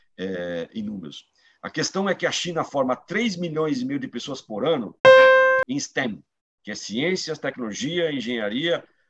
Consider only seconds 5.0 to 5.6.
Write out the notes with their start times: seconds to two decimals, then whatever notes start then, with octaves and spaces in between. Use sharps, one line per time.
5.05 C5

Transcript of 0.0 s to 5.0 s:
é, em números. A questão é que a China forma 3 milhões e meio de pessoas por ano